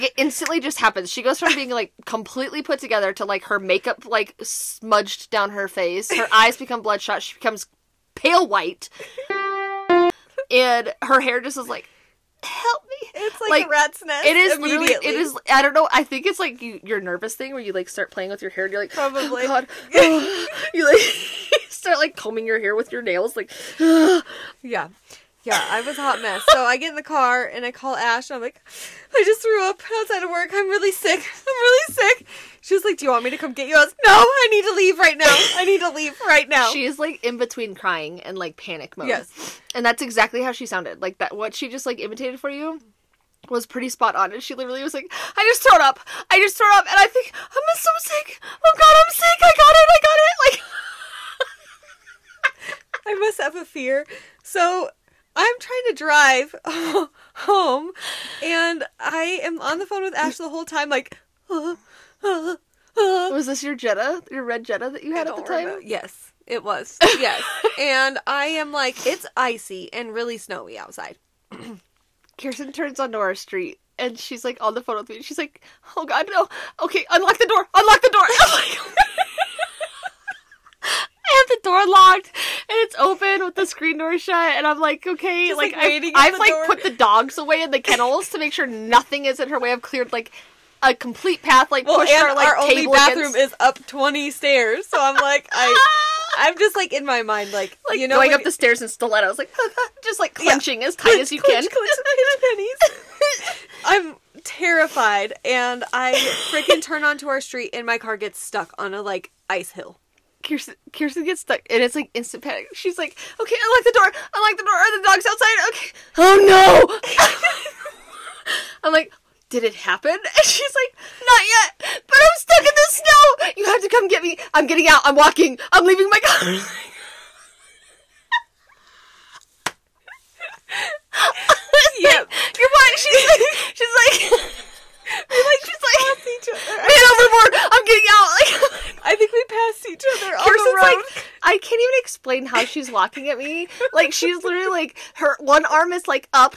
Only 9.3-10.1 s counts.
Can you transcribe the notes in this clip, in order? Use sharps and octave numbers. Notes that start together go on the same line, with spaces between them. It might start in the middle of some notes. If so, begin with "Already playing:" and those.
Already playing: G4
F4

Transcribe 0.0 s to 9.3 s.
it instantly just happens. She goes from being like completely put together to like her makeup like smudged down her face. Her eyes become bloodshot. She becomes pale white.